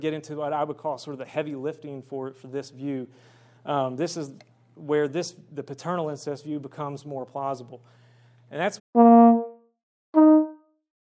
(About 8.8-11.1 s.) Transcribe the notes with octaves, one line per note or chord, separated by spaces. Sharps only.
A#3
D#4